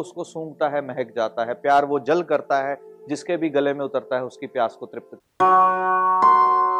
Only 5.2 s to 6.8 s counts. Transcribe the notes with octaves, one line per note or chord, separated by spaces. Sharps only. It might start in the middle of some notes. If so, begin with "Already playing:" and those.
F#3
C6